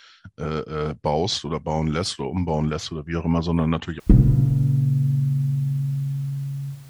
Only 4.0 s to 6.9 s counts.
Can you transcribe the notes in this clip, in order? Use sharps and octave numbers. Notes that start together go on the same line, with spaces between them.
A#2 C#3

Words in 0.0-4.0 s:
äh, äh, baust oder bauen lässt oder umbauen lässt oder wie auch immer, sondern natürlich